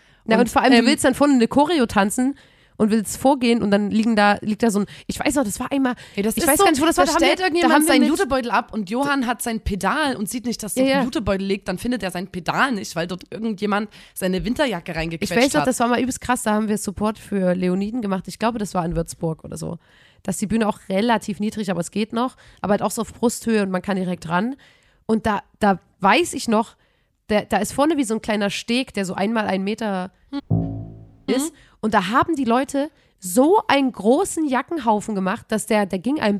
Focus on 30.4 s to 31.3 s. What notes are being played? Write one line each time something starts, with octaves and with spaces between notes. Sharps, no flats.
A1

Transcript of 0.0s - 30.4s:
Na, und, vor allem, ähm, du willst dann vorne eine Choreo tanzen und willst vorgehen und dann liegen da, liegt da so ein, ich weiß noch, das war einmal, Ey, das ich weiß so, gar nicht, wo das da war, da stellt wir- irgendjemand da haben seinen Jutebeutel ab und Johann hat sein Pedal und sieht nicht, dass Ja, dort ja. ein Jutebeutel liegt, dann findet er sein Pedal nicht, weil dort irgendjemand seine Winterjacke Ich reingequetscht weiß noch, hat. das war mal übelst krass, da haben wir Support für Leoniden gemacht. Ich glaube, das war in Würzburg oder so. Da ist die Bühne auch relativ niedrig, aber es geht noch. Aber halt auch so auf Brusthöhe und man kann direkt ran. Und da, da weiß ich noch, der, da ist vorne wie so ein kleiner Steg, der so einmal einen Meter Mhm.